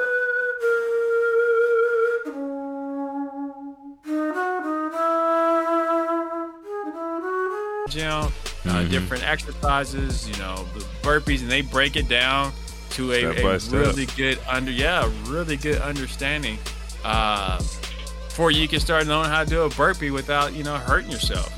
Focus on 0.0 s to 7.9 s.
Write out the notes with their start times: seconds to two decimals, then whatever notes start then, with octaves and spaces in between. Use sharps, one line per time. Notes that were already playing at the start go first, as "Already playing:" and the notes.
Already playing: B4
0.60 A#4
2.25 D#4
2.32 C#4
4.05 D#4
4.33 F#4
4.62 D#4
4.91 E4
6.64 G#4
6.85 D#4
6.93 E4
7.21 F#4
7.50 G#4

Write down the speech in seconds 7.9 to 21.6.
gym, uh, Mhm. different exercises, you know, the burpees, and they break it down to a, a really good under yeah, really good understanding. Uh, for you can start knowing how to do a burpee without you know hurting yourself.